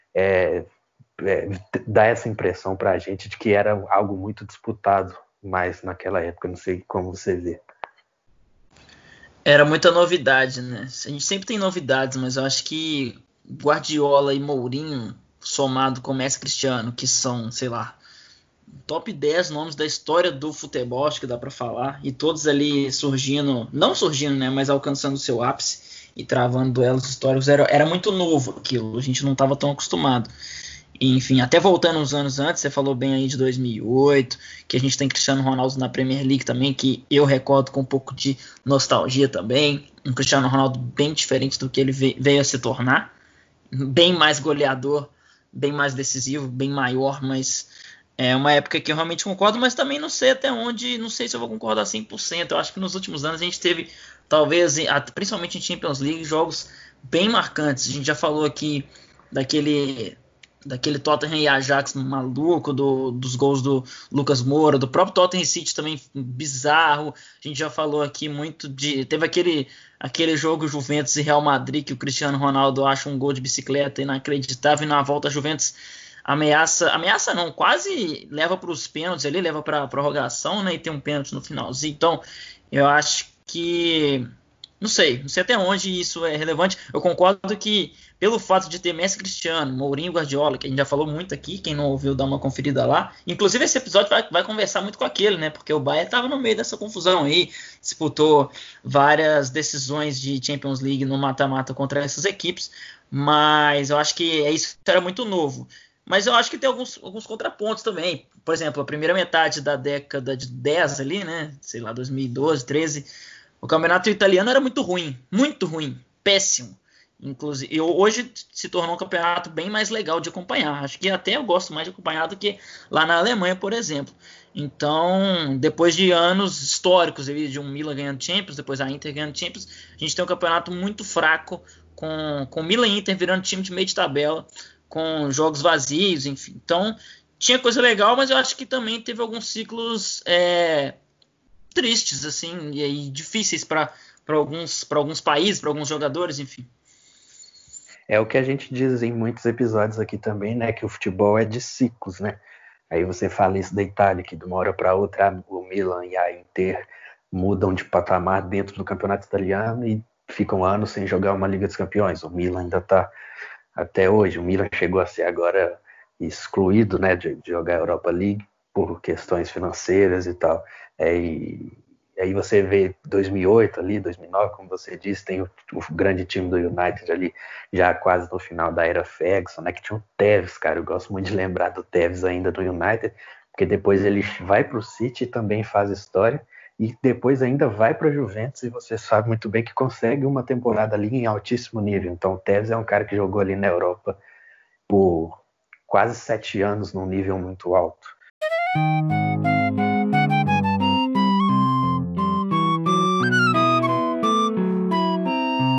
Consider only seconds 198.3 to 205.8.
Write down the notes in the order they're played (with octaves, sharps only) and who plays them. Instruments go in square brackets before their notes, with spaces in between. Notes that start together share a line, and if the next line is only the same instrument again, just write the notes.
[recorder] D#5
E5
F5
F#5
[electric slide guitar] D#3 [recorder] G5
[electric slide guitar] G#2 [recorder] F#5
[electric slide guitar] C4 [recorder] F5
[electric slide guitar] G#3 [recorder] F#5
[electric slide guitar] D3 [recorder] F#5
[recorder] G5
[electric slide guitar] G2 [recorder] G#5
[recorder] A5
[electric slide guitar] C4 [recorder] A#5
[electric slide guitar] G3 [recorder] B5
[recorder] C#6
[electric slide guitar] C3 [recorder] C6
[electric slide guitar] F2
[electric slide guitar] G3 [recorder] C6
[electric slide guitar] E3 [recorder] C#6
[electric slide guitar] F#3 [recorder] D6
[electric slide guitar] B2 [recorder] G6
[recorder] F#6
F6
E6
[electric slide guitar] E4 [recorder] D#6
[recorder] C#6
[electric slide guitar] B3 [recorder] C6
[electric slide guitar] A3 [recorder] D6
[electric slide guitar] F#3
[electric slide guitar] E4 [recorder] B5
[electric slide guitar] C4 [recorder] A#5
[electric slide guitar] C3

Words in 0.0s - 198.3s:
é, é, dá essa impressão para a gente de que era algo muito disputado mais naquela época. Não sei como você vê. Era muita novidade, né? A gente sempre tem novidades, mas eu acho que Guardiola e Mourinho, somado com Messi Cristiano, que são, sei lá, top 10 nomes da história do futebol, acho que dá para falar, e todos ali surgindo, não surgindo, né, mas alcançando seu ápice e travando duelos históricos, era, era muito novo aquilo, a gente não estava tão acostumado. Enfim, até voltando uns anos antes, você falou bem aí de 2008, que a gente tem Cristiano Ronaldo na Premier League também, que eu recordo com um pouco de nostalgia também, um Cristiano Ronaldo bem diferente do que ele veio a se tornar, bem mais goleador, bem mais decisivo, bem maior, mas é uma época que eu realmente concordo, mas também não sei até onde, não sei se eu vou concordar 100%. Eu acho que nos últimos anos a gente teve, talvez, principalmente em Champions League, jogos bem marcantes. A gente já falou aqui daquele daquele Tottenham e Ajax maluco, do, dos gols do Lucas Moura, do próprio Tottenham City também bizarro. A gente já falou aqui muito de. Teve aquele, aquele jogo Juventus e Real Madrid que o Cristiano Ronaldo acha um gol de bicicleta inacreditável e na volta Juventus ameaça, ameaça não, quase leva para os pênaltis ali, leva para a prorrogação, né, e tem um pênalti no finalzinho. Então, eu acho que não sei, não sei até onde isso é relevante. Eu concordo que pelo fato de ter Messi Cristiano, Mourinho Guardiola, que a gente já falou muito aqui, quem não ouviu dá uma conferida lá. Inclusive esse episódio vai, vai conversar muito com aquele, né? Porque o Bayern estava no meio dessa confusão aí, disputou várias decisões de Champions League no mata-mata contra essas equipes, mas eu acho que é isso era muito novo. Mas eu acho que tem alguns, alguns contrapontos também. Por exemplo, a primeira metade da década de 10 ali, né? Sei lá, 2012, 13. O campeonato italiano era muito ruim. Muito ruim. Péssimo. Inclusive, hoje se tornou um campeonato bem mais legal de acompanhar. Acho que até eu gosto mais de acompanhar do que lá na Alemanha, por exemplo. Então, depois de anos históricos, de um Milan ganhando Champions, depois a Inter ganhando Champions, a gente tem um campeonato muito fraco, com, com Milan e Inter virando time de meio de tabela, com jogos vazios, enfim. Então, tinha coisa legal, mas eu acho que também teve alguns ciclos é, tristes, assim, e, difíceis para alguns, alguns países, para alguns jogadores, enfim. É o que a gente diz em muitos episódios aqui também, né? Que o futebol é de ciclos, né? Aí você fala isso da Itália, que de uma hora para outra o Milan e a Inter mudam de patamar dentro do campeonato italiano e ficam anos sem jogar uma Liga dos Campeões. O Milan ainda está até hoje. O Milan chegou a ser agora excluído né, de, de jogar a Europa League por questões financeiras e tal. É, e, aí você vê 2008 ali, 2009, como você disse, tem o, o, grande time do United ali, já quase no final da era Ferguson, né, que tinha o Tevez, cara, eu gosto muito de lembrar do Tevez ainda do United, porque depois ele vai para o City e também faz história, e depois ainda vai para a Juventus e você sabe muito bem que consegue uma temporada ali em altíssimo nível. Então o Tevez é um cara que jogou ali na Europa por quase sete anos num nível muito alto,